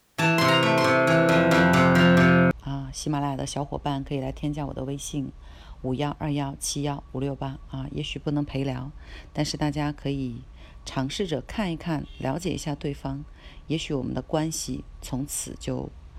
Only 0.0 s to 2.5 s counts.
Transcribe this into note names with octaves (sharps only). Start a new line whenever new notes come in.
E3 A5
C3 C6
A#5
A3
C6
C3
E3
F2
F2
C3
F3
C3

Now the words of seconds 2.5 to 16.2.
啊，喜马拉雅的小伙伴可以来添加我的微信五幺二幺七幺五六八啊，也许不能陪聊，但是大家可以尝试着看一看，了解一下对方，也许我们的关系从此就